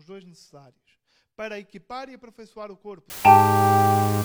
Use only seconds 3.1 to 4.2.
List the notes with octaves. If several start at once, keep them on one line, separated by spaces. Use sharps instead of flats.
G#2 G4 G5 A5 A#5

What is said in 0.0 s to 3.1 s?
os dois necessários. Para equipar e aperfeiçoar o corpo,